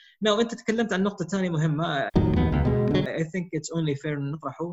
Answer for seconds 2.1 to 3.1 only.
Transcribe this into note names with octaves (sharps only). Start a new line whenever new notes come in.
F2 A2 D#3 F#3
D#2 B3
C#2
B2 G#3
D3 F#3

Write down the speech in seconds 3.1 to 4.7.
I think it's only fair نطرحه.